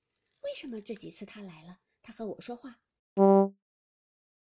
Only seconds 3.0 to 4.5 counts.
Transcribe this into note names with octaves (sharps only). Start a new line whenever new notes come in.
G3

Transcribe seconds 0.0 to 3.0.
为什么这几次他来了，他和我说话，